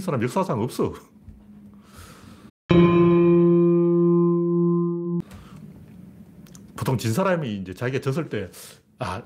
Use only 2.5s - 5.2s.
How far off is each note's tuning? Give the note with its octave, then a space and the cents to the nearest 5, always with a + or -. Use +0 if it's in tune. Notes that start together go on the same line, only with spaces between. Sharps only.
F3 -25